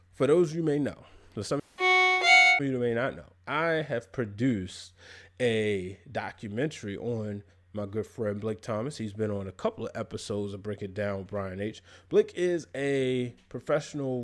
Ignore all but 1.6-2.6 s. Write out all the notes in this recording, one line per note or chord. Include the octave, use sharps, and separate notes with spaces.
F#4
F5 F#5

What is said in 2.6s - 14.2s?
of you may not know, I have produced a documentary on my good friend Blake Thomas. He's been on a couple of episodes of Break It Down with Brian H. Blake is a professional